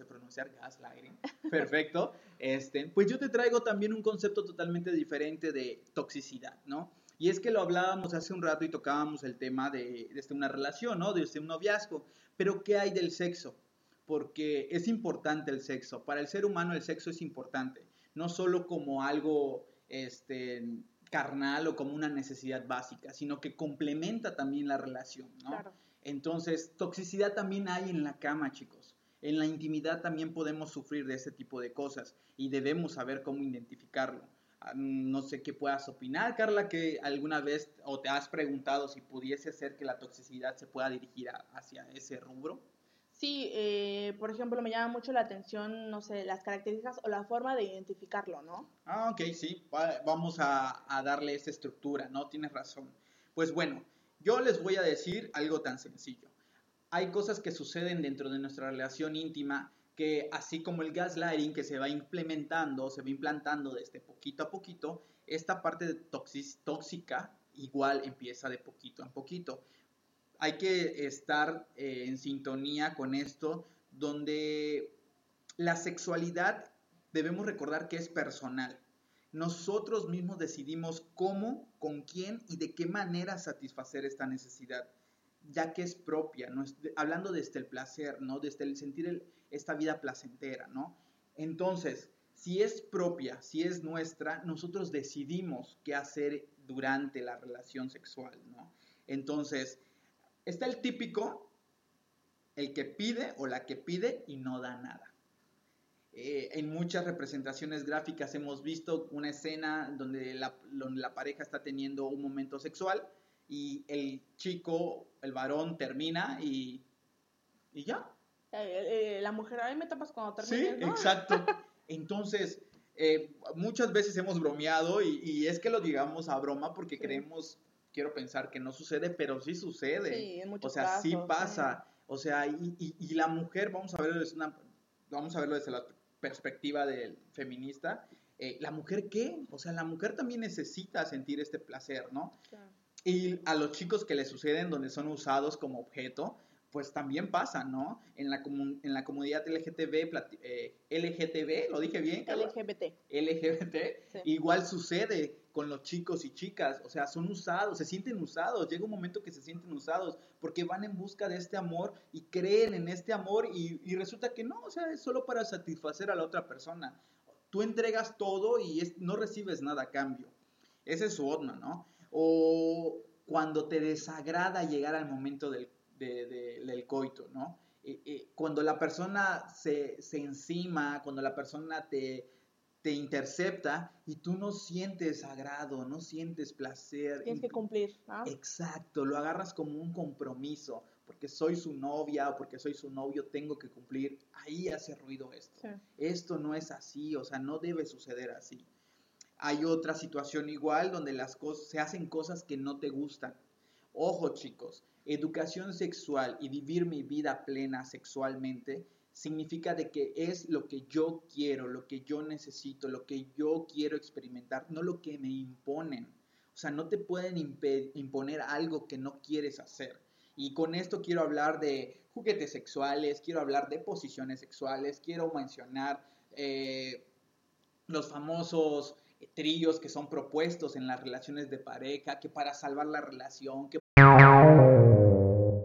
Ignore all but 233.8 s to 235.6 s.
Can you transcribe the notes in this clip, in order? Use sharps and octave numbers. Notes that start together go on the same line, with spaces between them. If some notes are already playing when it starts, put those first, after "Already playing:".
C#3
C3
C#3
D#3
C3
A#2
G#2
G2
G#2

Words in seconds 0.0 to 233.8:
pronunciar, gaslighting, perfecto, este, pues yo te traigo también un concepto totalmente diferente de toxicidad, ¿no? Y es que lo hablábamos hace un rato y tocábamos el tema de, de una relación, ¿no? De un noviazgo. Pero ¿qué hay del sexo? Porque es importante el sexo. Para el ser humano el sexo es importante. No solo como algo este, carnal o como una necesidad básica, sino que complementa también la relación, ¿no? Entonces, toxicidad también hay en la cama, chicos. En la intimidad también podemos sufrir de ese tipo de cosas y debemos saber cómo identificarlo. Ah, no sé qué puedas opinar, Carla, que alguna vez o te has preguntado si pudiese ser que la toxicidad se pueda dirigir hacia ese rubro. Sí, eh, por ejemplo, me llama mucho la atención, no sé, las características o la forma de identificarlo, ¿no? Ah, ok, sí, vamos a, darle esa estructura, ¿no? Tienes razón. Pues bueno, yo les voy a decir algo tan sencillo. Hay cosas que suceden dentro de nuestra relación íntima que así como el gaslighting que se va implementando, se va implantando desde poquito a poquito, esta parte tóxica igual empieza de poquito a poquito hay que estar eh, en sintonía con esto, donde la sexualidad debemos recordar que es personal. Nosotros mismos decidimos cómo, con quién y de qué manera satisfacer esta necesidad, ya que es propia, ¿no? hablando desde el placer, ¿no? desde el sentir esta vida placentera. ¿no? Entonces, si es propia, si es nuestra, nosotros decidimos qué hacer durante la relación sexual. ¿no? Entonces, Está el típico, el que pide o la que pide y no da nada. Eh, en muchas representaciones gráficas hemos visto una escena donde la, la, pareja está teniendo un momento sexual y el chico, el varón, termina y, y ya. Eh, eh, la mujer, ahí me tapas cuando termina. Sí, exacto. Entonces, muchas veces hemos bromeado y, es que lo digamos a broma porque creemos quiero pensar que no sucede, pero sí sucede. Sí, en muchos o sea, sí pasa. O sea, y, y, la mujer, vamos a verlo desde una, vamos a verlo desde la perspectiva del feminista, eh, ¿la mujer qué? O sea, la mujer también necesita sentir este placer, ¿no? Y a los chicos que le suceden donde son usados como objeto, pues también pasa, ¿no? En la, en la comunidad LGTB, eh, LGTB, ¿lo dije bien? LGBT. LGBT, igual sucede con los chicos y chicas, o sea, son usados, se sienten usados, llega un momento que se sienten usados porque van en busca de este amor y creen en este amor y, resulta que no, o sea, es solo para satisfacer a la otra persona. Tú entregas todo y no recibes nada a cambio. Ese es su onda, ¿no? O cuando te desagrada llegar al momento del del coito, ¿no? cuando la persona se, encima, cuando la persona te, te intercepta y tú no sientes agrado, no sientes placer. Tienes que cumplir, ¿no? Exacto, lo agarras como un compromiso, porque soy su novia o porque soy su novio, tengo que cumplir. Ahí hace ruido esto. Esto no es así, o sea, no debe suceder así. Hay otra situación igual donde las cosas se hacen cosas que no te gustan. Ojo, chicos, Educación sexual y vivir mi vida plena sexualmente significa de que es lo que yo quiero, lo que yo necesito, lo que yo quiero experimentar, no lo que me imponen. O sea, no te pueden imponer algo que no quieres hacer. Y con esto quiero hablar de juguetes sexuales, quiero hablar de posiciones sexuales, quiero mencionar eh, los famosos tríos que son propuestos en las relaciones de pareja, que para salvar la relación, que